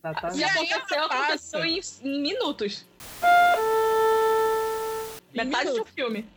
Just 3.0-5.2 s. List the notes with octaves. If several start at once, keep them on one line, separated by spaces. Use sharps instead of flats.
F5
A4